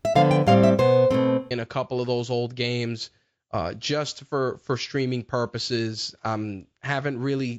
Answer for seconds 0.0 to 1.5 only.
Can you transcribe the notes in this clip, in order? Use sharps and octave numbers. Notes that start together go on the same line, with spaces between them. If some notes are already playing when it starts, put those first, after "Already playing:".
E5
D3 F3 B3 F5
G5
A2 G3 C4 F5
E5
B2 B3 C5
B2 A3 C4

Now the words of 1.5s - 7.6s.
in a couple of those old games uh, just for for streaming purposes. Um, haven't really